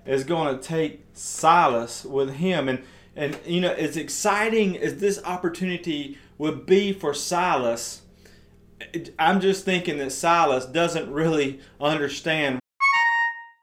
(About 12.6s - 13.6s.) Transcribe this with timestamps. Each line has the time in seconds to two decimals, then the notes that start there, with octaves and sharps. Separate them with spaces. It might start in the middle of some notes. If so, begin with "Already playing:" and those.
12.81 C#6
12.93 A#5
13.04 A#5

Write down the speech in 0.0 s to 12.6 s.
is going to take Silas with him. And and you know, as exciting as this opportunity would be for Silas, I'm just thinking that Silas doesn't really understand